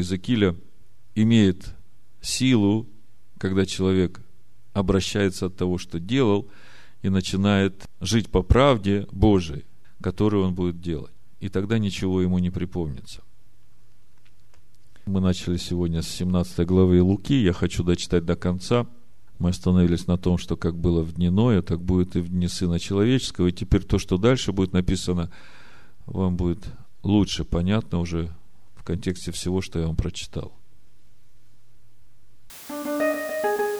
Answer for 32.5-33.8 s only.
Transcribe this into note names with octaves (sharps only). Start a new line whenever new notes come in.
D4
D4
D#5
D#5
D#5
G#4
G#4